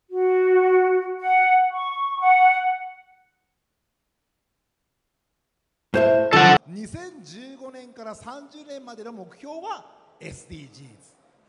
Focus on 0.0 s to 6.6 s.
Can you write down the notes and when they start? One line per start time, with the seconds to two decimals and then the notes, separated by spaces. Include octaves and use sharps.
0.10 F#4
1.20 F#5
1.71 C#6
2.20 F#5
5.94 A2 C5 E5
6.33 F#2 D#3 F3 A4 F#5